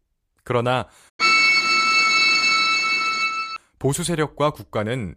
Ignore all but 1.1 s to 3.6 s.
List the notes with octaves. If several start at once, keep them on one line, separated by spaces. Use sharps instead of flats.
E6 C#7